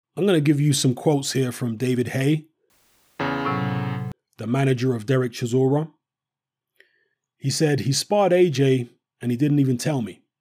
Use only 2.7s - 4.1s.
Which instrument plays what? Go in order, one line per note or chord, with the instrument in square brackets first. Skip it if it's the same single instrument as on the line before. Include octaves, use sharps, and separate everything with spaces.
[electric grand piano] E2 C#3
[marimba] A2 C3 F#3